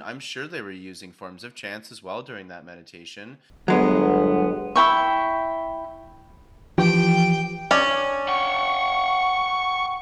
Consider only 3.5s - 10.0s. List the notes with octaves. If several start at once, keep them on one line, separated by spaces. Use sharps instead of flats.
G1 F#3 G#3 B3
E4 G5 C#6
E3 F3 G4 G5
C#4 D4 C#5 D5
F#5 G5 C#6